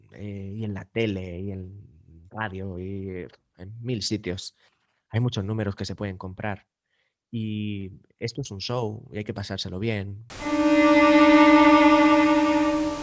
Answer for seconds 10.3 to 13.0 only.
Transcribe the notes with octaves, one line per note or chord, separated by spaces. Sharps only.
D4 D#4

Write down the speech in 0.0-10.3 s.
eh, y en la tele y en radio y en mil sitios. Hay muchos números que se pueden comprar. Y esto es un show y hay que pasárselo bien.